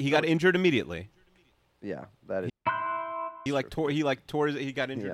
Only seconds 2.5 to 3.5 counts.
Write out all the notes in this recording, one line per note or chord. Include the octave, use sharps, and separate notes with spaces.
E4 B5 C6 F#6 G6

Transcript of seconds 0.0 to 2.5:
He got no- injured immediately. Yeah, that is.